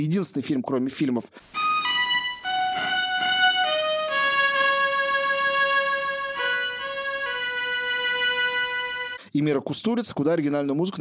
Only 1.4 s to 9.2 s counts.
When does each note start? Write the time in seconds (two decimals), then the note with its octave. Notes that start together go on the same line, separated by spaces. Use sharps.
1.55 D#6
1.85 B5
2.44 F#5
2.74 F#5
3.20 F#5
3.65 D#5
4.10 C#5
4.55 C#5
6.36 B4
6.80 C#5
7.26 B4